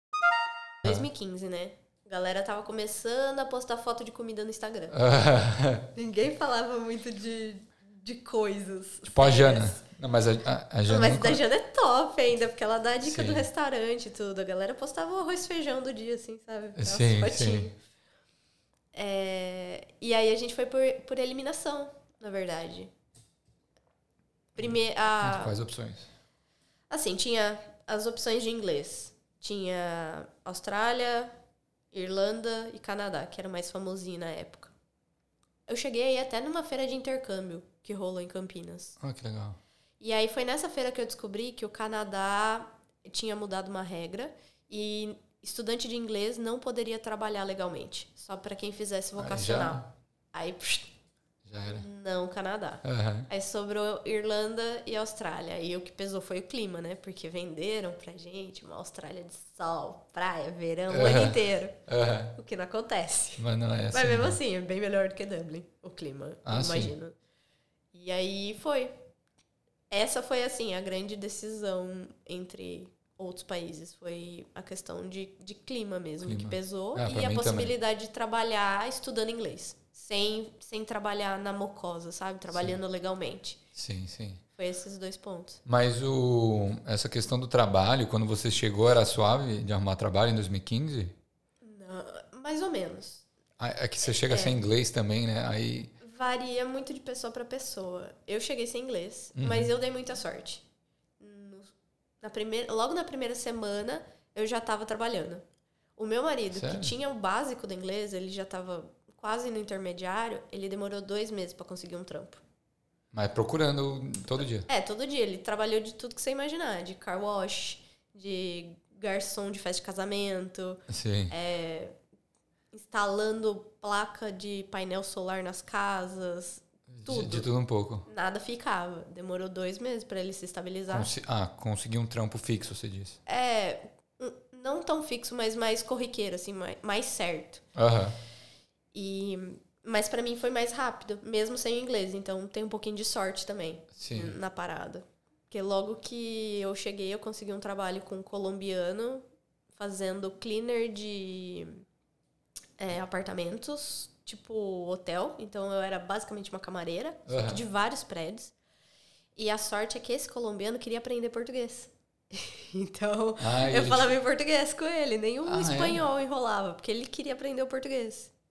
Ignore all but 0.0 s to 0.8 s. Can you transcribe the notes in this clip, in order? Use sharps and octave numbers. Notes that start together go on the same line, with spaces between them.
D#6
F5
A#5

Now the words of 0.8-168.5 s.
2015, né? A galera tava começando a postar foto de comida no Instagram. Ninguém falava muito de, de coisas. tipo a sérias. Jana. Não, mas a, a, a Jana. Mas nunca- da Jana é top ainda, porque ela dá a dica Sim. do restaurante e tudo. A galera postava o arroz e feijão do dia, assim, sabe? Sim, sim. É, E aí a gente foi por, por eliminação, na verdade. Primeiro, a, Quais opções? Assim, tinha as opções de inglês. Tinha Austrália, Irlanda e Canadá, que era o mais famosinho na época. Eu cheguei aí até numa feira de intercâmbio que rolou em Campinas. Ah, que legal. E aí foi nessa feira que eu descobri que o Canadá tinha mudado uma regra e estudante de inglês não poderia trabalhar legalmente, só para quem fizesse Aí vocacional. Aí, psh, Já era. não Canadá. Aham. Aí sobrou Irlanda e Austrália. E o que pesou foi o clima, né? Porque venderam pra gente uma Austrália de sol, praia, verão, o ano inteiro. Aham. O que não acontece. Mas não é assim. Mas mesmo né? assim, é bem melhor do que Dublin, o clima, Ah, eu sim. imagino. E aí foi. Essa foi, assim, a grande decisão entre outros países. Foi a questão de, de clima mesmo, Clima. que pesou. Ah, e a possibilidade de trabalhar estudando inglês. Sem, sem trabalhar na mocosa, sabe? Trabalhando legalmente. Sim, sim. Foi esses dois pontos. Mas o, essa questão do trabalho, quando você chegou, era suave de arrumar trabalho em 2015? Não, mais ou menos. Ah, É que você chega sem inglês também, né? Aí. Varia muito de pessoa para pessoa. Eu cheguei sem inglês, Uhum. mas eu dei muita sorte. Na primeira, logo na primeira semana, eu já estava trabalhando. O meu marido, Sério? que tinha o básico do inglês, ele já estava quase no intermediário, ele demorou dois meses para conseguir um trampo. Mas procurando todo dia. É, todo dia. Ele trabalhou de tudo que você imaginar. De car wash, de garçom de festa de casamento, Sim. É, instalando placa de painel solar nas casas, tudo. de tudo um pouco. Nada ficava. Demorou dois meses para ele se estabilizar. Consi- ah, conseguir um trampo fixo, você disse. É, não tão fixo, mas mais corriqueiro, assim, mais, mais certo. Aham. E, mas para mim foi mais rápido, mesmo sem inglês. Então tem um pouquinho de sorte também Sim. na parada. Porque logo que eu cheguei, eu consegui um trabalho com um colombiano fazendo cleaner de é, apartamentos tipo hotel, então eu era basicamente uma camareira, que de vários prédios. E a sorte é que esse colombiano queria aprender português. então, Ah, eu ele falava em português com ele, nenhum Ah, é? espanhol enrolava, porque ele queria aprender o português.